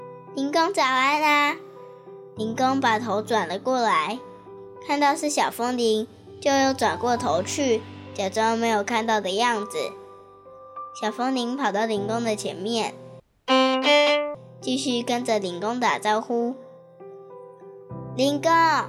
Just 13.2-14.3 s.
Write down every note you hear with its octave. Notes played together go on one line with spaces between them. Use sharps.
C4
D4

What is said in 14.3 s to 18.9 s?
继续跟着林公打招呼：“林公，